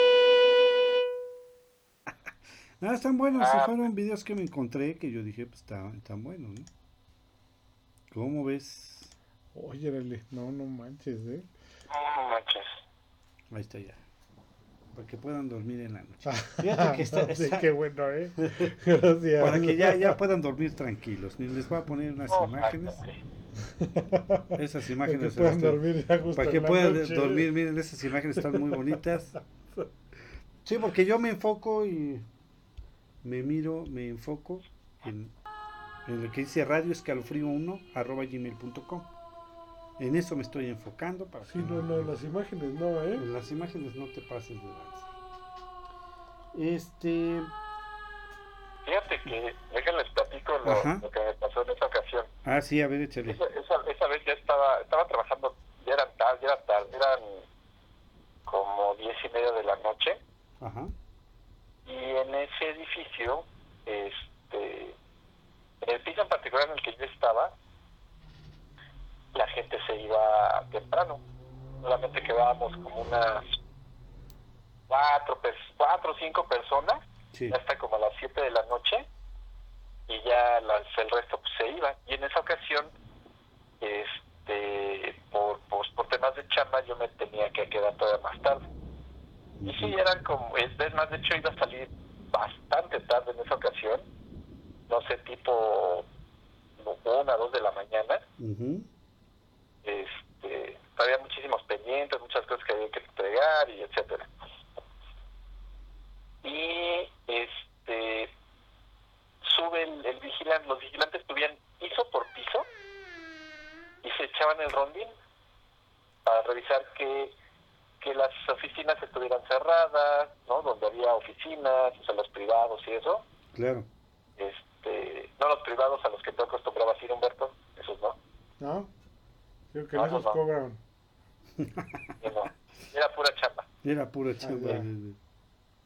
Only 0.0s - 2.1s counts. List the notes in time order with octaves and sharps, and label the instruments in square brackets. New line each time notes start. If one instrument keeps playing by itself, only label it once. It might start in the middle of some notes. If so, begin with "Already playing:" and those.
Already playing: [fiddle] B4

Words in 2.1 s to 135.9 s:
Ah, están buenos. Ah. Fueron videos que me encontré que yo dije, pues están, están buenos, ¿no? ¿Cómo ves? Óyerale, no, no manches, ¿eh? No, no manches. Ahí está ya. para que puedan dormir en la noche. Fíjate que está, qué bueno, ¿eh? Gracias. para que ya, ya puedan dormir tranquilos. Les voy a poner unas No, imágenes. Esas Para que imágenes puedan dormir para que puedan dormir, miren, esas imágenes están muy bonitas. Sí, porque yo me enfoco y me miro, me enfoco en, en lo que dice radio escalofrío 1 arroba gmail.com. En eso me estoy enfocando para Sí, que no, no, las imágenes no, ¿eh? en las imágenes no te pases de lanza. Este, Fíjate que, déjenles platico lo, que me pasó en esa ocasión. ah, sí, a ver, échale. Esa, esa, esa vez ya estaba, estaba trabajando, ya eran tarde, ya era tarde, eran como diez y media de la noche. Ajá, Y en ese edificio, este, el piso en particular en el que yo estaba, la gente se iba temprano. Solamente quedábamos como unas cuatro, cuatro o cinco personas, sí, hasta como a las siete de la noche, y ya las, el resto pues, se iba. Y en esa ocasión, este, por, por, por temas de chamba, yo me tenía que quedar todavía más tarde. Y sí, eran como, es, es más, de hecho iba a salir bastante tarde en esa ocasión, no sé, tipo una, dos de la mañana, Ujú, este, había muchísimos pendientes, muchas cosas que había que entregar y etcétera. Y este, sube el, el vigilante, los vigilantes subían piso por piso y se echaban el rondín para revisar que, que las oficinas estuvieran cerradas, ¿no? Donde había oficinas, o sea, los privados y eso. claro. Este, no los privados a los que tú acostumbrabas ir, Humberto, esos no. ¿No? Creo que No, esos no, cobran. Era pura chamba. Era pura chamba. ya.